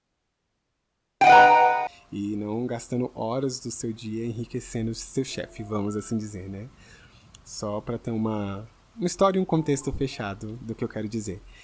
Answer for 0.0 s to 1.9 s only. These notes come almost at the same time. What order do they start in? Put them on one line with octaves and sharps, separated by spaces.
G5 F#5 D#5 B4 A#5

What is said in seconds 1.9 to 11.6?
e não gastando horas do seu dia enriquecendo seu chefe, vamos assim dizer, né? Só para ter uma, uma história e um contexto fechado do que eu quero dizer.